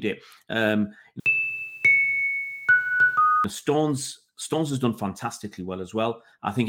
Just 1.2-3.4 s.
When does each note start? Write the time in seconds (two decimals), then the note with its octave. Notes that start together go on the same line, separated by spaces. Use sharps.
1.26 E7
1.85 C#7
2.69 F#6
3.00 F#6
3.17 D#6